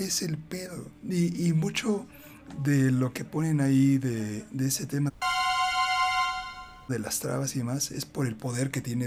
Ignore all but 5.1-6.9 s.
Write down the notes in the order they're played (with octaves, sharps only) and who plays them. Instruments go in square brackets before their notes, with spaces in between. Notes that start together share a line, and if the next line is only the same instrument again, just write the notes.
[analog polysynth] F#5 C6 F6